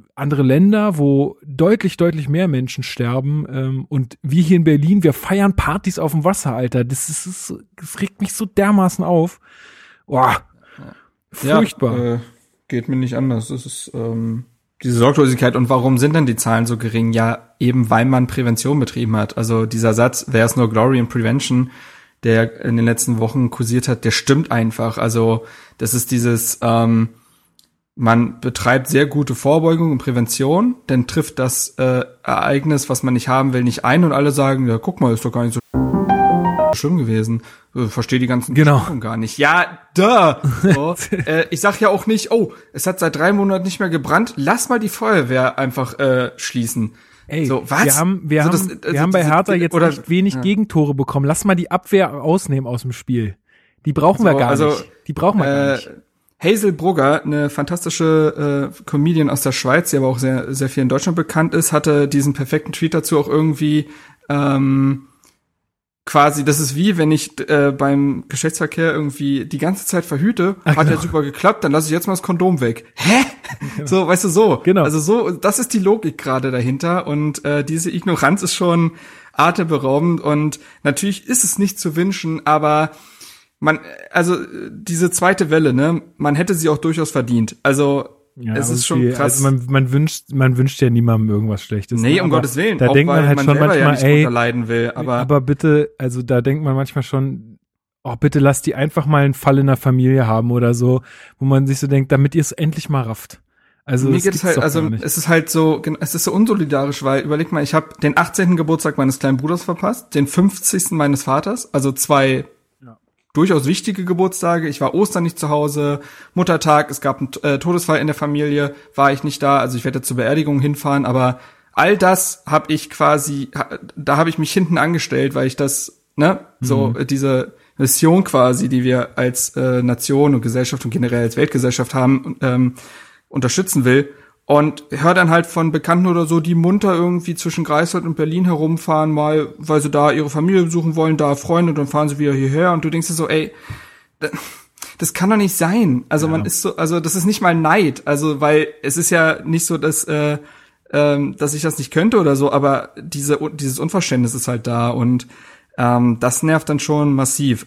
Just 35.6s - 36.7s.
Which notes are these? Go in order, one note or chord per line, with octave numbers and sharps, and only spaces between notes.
C2
G3
G5
F3
A#5
D#5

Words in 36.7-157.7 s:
schlimm gewesen. Äh, verstehe die ganzen genau. gar nicht. Ja, da. So. äh, ich sag ja auch nicht, oh, es hat seit drei Monaten nicht mehr gebrannt, lass mal die Feuerwehr einfach äh, schließen. Ey, so, was? wir haben, wir so, haben, das, wir also, haben bei Hertha jetzt oder, nicht wenig ja. Gegentore bekommen. Lass mal die Abwehr ausnehmen aus dem Spiel. Die brauchen so, wir gar also, nicht. Die brauchen wir äh, gar nicht. Hazel Brugger, eine fantastische äh, Comedian aus der Schweiz, die aber auch sehr, sehr viel in Deutschland bekannt ist, hatte diesen perfekten Tweet dazu auch irgendwie ähm, quasi, das ist wie, wenn ich äh, beim Geschlechtsverkehr irgendwie die ganze Zeit verhüte, Ach, hat genau. ja super geklappt, dann lasse ich jetzt mal das Kondom weg. Hä? Genau. So, weißt du, so. Genau. Also so, das ist die Logik gerade dahinter und äh, diese Ignoranz ist schon atemberaubend und natürlich ist es nicht zu wünschen, aber man, also diese zweite Welle, ne, man hätte sie auch durchaus verdient. Also Ja, es ist schon krass. Also man, man wünscht, man wünscht ja niemandem irgendwas Schlechtes. Nee, um aber Gottes Willen. Da denkt man halt man schon manchmal, ja ey, leiden will, aber, aber bitte, also da denkt man manchmal schon, oh, bitte lasst die einfach mal einen Fall in der Familie haben oder so, wo man sich so denkt, damit ihr es endlich mal rafft. Also mir geht es halt, also es ist halt so, es ist so unsolidarisch, weil überleg mal, ich habe den 18. Geburtstag meines kleinen Bruders verpasst, den 50. meines Vaters, also zwei. Durchaus wichtige Geburtstage. Ich war Ostern nicht zu Hause, Muttertag, es gab einen äh, Todesfall in der Familie, war ich nicht da, also ich werde zur Beerdigung hinfahren, aber all das habe ich quasi, da habe ich mich hinten angestellt, weil ich das, ne, so mhm. diese Mission quasi, die wir als äh, Nation und Gesellschaft und generell als Weltgesellschaft haben, ähm, unterstützen will. Und hör dann halt von Bekannten oder so, die munter irgendwie zwischen Greifswald und Berlin herumfahren, mal, weil sie da ihre Familie besuchen wollen, da Freunde, und dann fahren sie wieder hierher und du denkst dir so, ey, das kann doch nicht sein. Also ja. man ist so, also das ist nicht mal Neid, also weil es ist ja nicht so, dass äh, ähm, dass ich das nicht könnte oder so, aber diese dieses Unverständnis ist halt da und ähm, das nervt dann schon massiv.